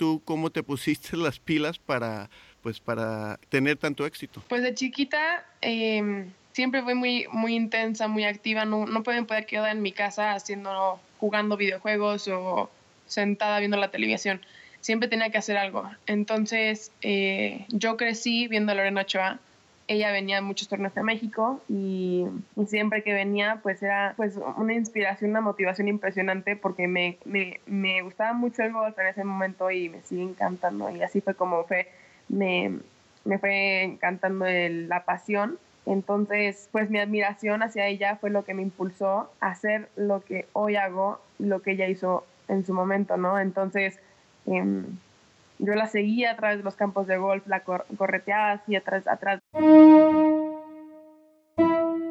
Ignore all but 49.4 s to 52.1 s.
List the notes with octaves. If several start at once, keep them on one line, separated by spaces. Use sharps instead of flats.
D#4
E4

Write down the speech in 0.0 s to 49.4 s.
¿Tú cómo te pusiste las pilas para, pues, para tener tanto éxito? Pues de chiquita em, siempre fui muy, muy intensa, muy activa. No, no pueden poder quedar en mi casa haciendo, jugando videojuegos o sentada viendo la televisión siempre tenía que hacer algo. Entonces, eh, yo crecí viendo a Lorena Ochoa. Ella venía a muchos torneos de México y, siempre que venía, pues era pues una inspiración, una motivación impresionante porque me, me, me gustaba mucho el golf en ese momento y me sigue encantando. Y así fue como fue, me, me fue encantando la pasión. Entonces, pues mi admiración hacia ella fue lo que me impulsó a hacer lo que hoy hago, lo que ella hizo en su momento, ¿no? Entonces, Em, yo la seguía a través de los campos de golf, la correteaba así atrás, atrás